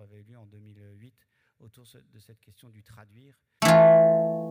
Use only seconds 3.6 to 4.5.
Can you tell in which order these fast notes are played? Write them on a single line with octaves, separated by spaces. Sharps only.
A3 E3 F4